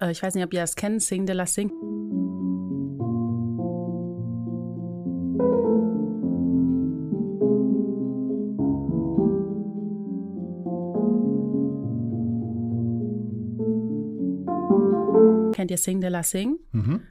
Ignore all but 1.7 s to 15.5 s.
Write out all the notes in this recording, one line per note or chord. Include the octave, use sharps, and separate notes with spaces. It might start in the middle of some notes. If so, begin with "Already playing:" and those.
Already playing: E4
G#3
F#2
F#2
C#3
A#2 F4
A#2
F3
F3
A#2
F3
F3
F2
G#3
B4
A#4
F3 A3 A4
D3
F2
C3
D#3
G3
C3 G#3 G#4
G3
C3
G#3
C#2
E3
E3 G3 G4
G#3
G#3
F#2
F3
F3
G#3 A#3 G#4
C#3
C#3
A#2
A#2
A#2
A#2
G#3
A#2
A3
D3
F#2
D3 F4
G3 G4
A3
F4
F#2 G#4
A3 A4